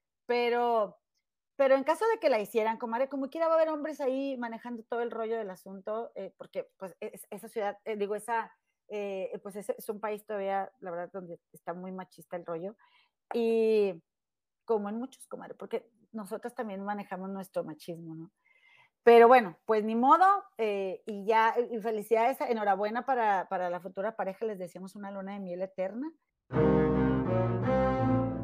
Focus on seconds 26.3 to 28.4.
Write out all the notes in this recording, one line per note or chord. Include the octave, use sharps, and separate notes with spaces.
C2 C3 D#3
C2 C3
A#1 A#2 F#3
C2 C3 C4
A#1 A2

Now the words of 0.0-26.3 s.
pero pero en caso de que la hicieran, comadre, como quiera va a haber hombres ahí manejando todo el rollo del asunto, eh, porque pues esa ciudad, eh, digo, esa, eh, pues es, un país todavía, la verdad, donde está muy machista el rollo. Y como en muchos, comadre, porque nosotros también manejamos nuestro machismo, ¿no? Pero bueno, pues ni modo, y ya, y felicidades, enhorabuena para, para la futura pareja, les decíamos una luna de miel eterna.